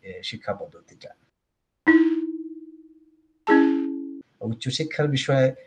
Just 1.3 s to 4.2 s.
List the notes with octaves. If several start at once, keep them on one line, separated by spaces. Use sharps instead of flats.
D#4 E4
C#4 E4 G#4 A5